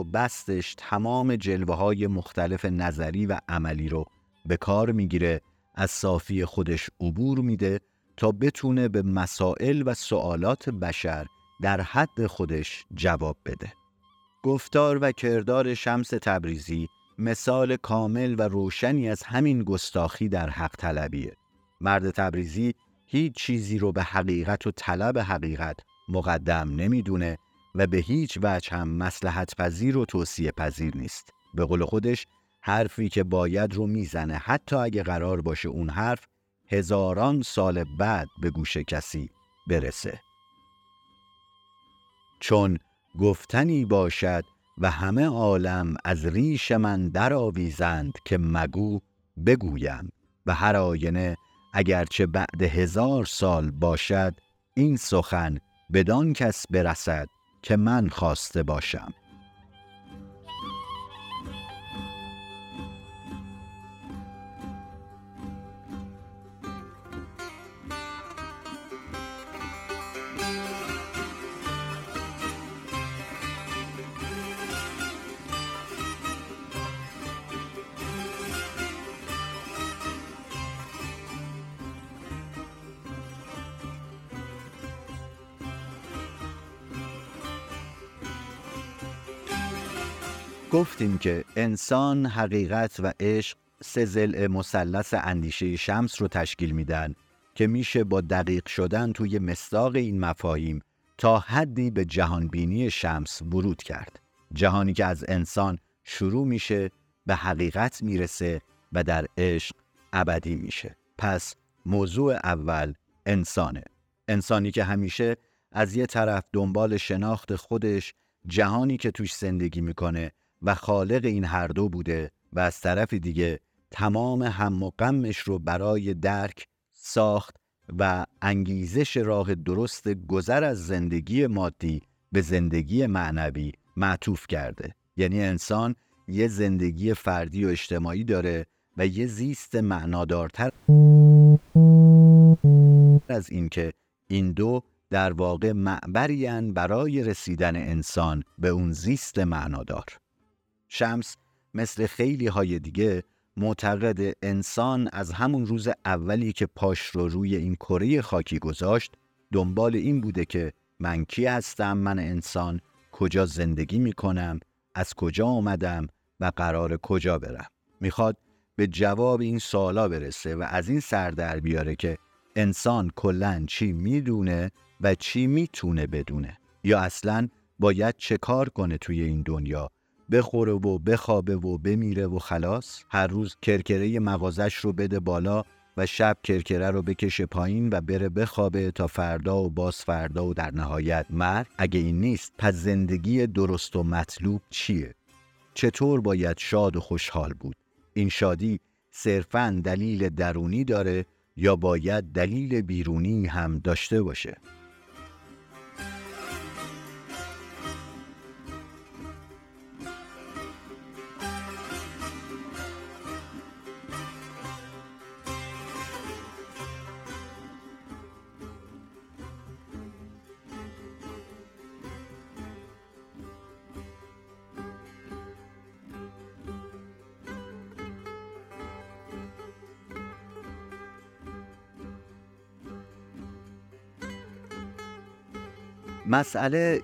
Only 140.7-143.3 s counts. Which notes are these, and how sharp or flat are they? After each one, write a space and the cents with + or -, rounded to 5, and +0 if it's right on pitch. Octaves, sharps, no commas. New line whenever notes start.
D3 +25
E3 -30
D3 -30